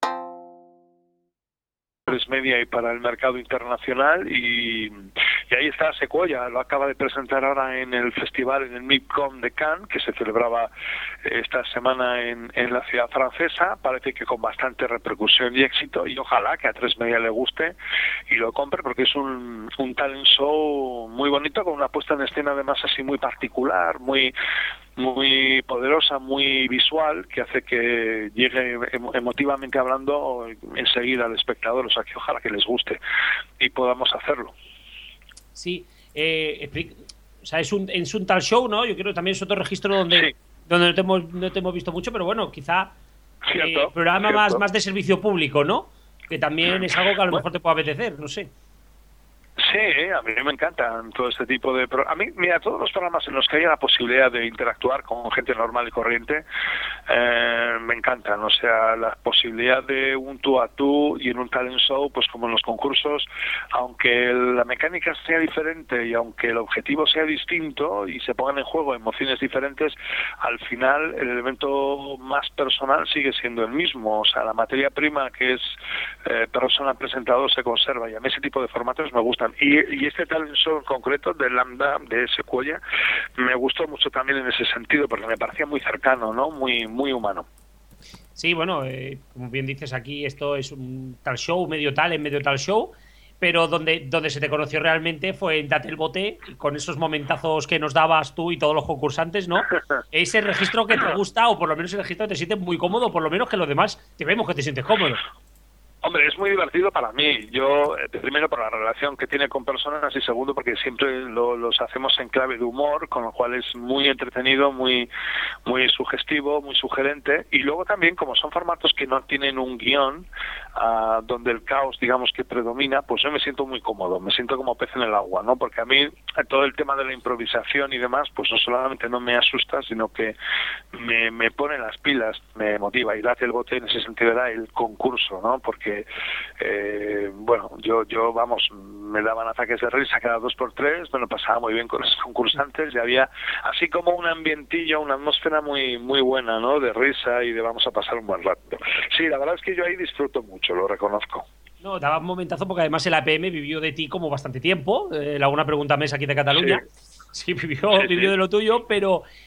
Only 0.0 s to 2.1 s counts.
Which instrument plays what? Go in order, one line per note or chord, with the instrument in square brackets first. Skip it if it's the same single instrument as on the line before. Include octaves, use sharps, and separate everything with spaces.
[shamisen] F3 C4